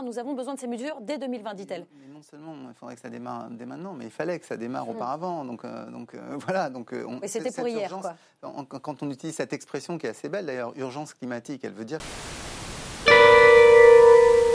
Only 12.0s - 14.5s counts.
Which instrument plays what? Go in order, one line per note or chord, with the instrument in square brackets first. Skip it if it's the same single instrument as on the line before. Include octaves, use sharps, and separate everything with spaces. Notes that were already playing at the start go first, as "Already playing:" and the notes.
[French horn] A#4 [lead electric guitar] B4 D5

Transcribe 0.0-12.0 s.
Euh, Nous avons besoin de ces mesures dès 2020, dit-elle. Mais non seulement il faudrait que ça démarre dès maintenant, mais il fallait que ça démarre mmh. auparavant. Donc, euh, donc voilà. Donc, mais c'était pour hier. quand on utilise cette expression qui est assez belle, d'ailleurs, urgence climatique, elle veut dire